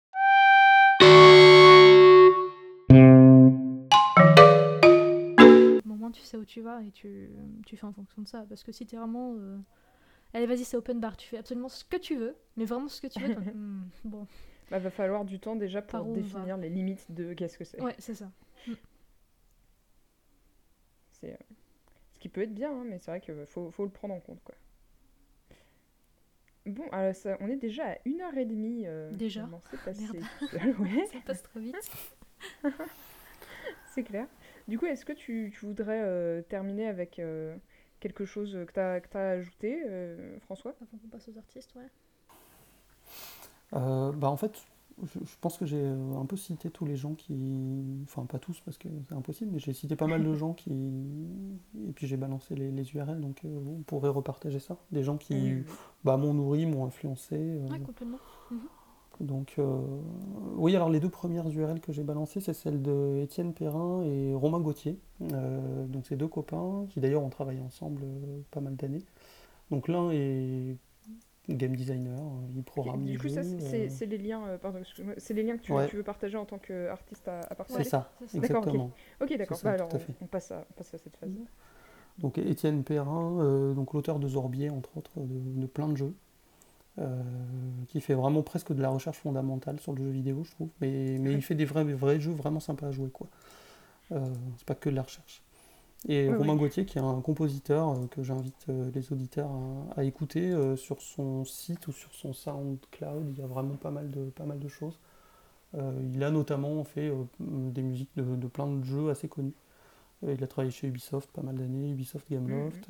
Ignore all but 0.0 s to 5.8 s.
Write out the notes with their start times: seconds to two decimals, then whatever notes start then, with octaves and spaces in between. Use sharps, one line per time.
0.16 G5
1.02 F#4 D5 C#6
2.90 C3
3.92 G#5 C6
4.17 D#3 F3
4.37 G#4 B4 D5 F5 D6
4.83 F4 D#5
5.38 A#3 D4 F#4 A4 B4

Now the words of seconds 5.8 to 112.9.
Au moment, tu sais où tu vas et tu, tu fais en fonction de ça. Parce que si t'es vraiment. Euh, allez, vas-y, c'est open bar, tu fais absolument ce que tu veux, mais vraiment ce que tu veux. Hmm, bon. Bah, va falloir du temps déjà pour définir les limites de qu'est-ce que c'est. Ouais, c'est ça. Hmm. C'est euh, ce qui peut être bien, hein, mais c'est vrai qu'il faut, faut, le prendre en compte. Quoi. Bon, alors ça, on est déjà à 1h30. Euh, déjà C'est passé. ça passe trop vite. c'est clair. Du coup, est-ce que tu, tu voudrais euh, terminer avec quelque chose que tu as, as, ajouté, François? Avant qu'on passe aux artistes, ouais. Bah en fait, je, pense que j'ai euh, un peu cité tous les gens qui. Enfin, pas tous parce que c'est impossible, mais j'ai cité pas mal de gens qui. Et puis j'ai balancé les, URL, donc euh, on pourrait repartager ça. Des gens qui bah, m'ont nourri, m'ont influencé. Euh. Ouais, complètement. Mhm. Donc, oui, alors les deux premières URL que j'ai balancées, c'est celle de Étienne Perrin et Romain Gauthier. donc, c'est deux copains qui d'ailleurs ont travaillé ensemble pas mal d'années. Donc, l'un est game designer, euh, il programme Du coup, ça, euh. c'est les liens, euh, pardon, c'est les liens que tu, veux partager en tant qu'artiste à, à partager. C'est ça, exactement. Ok, d'accord. Bah, alors, on, passe à, passe à, cette phase. Donc Étienne Perrin, donc l'auteur de Zorbier, entre autres, de, plein de jeux, qui fait vraiment presque de la recherche fondamentale sur le jeu vidéo, je trouve, mais, mais il fait des vrais, vrais jeux vraiment sympas à jouer, quoi. c'est pas que de la recherche. Et Oui, Romain oui. Gauthier, qui est un compositeur euh, que j'invite euh, les auditeurs à, à écouter euh, sur son site ou sur son SoundCloud, il y a vraiment pas mal de, pas mal de choses. Il a notamment fait euh, des musiques de, de plein de jeux assez connus. Il a travaillé chez Ubisoft pas mal d'années, Ubisoft Gameloft.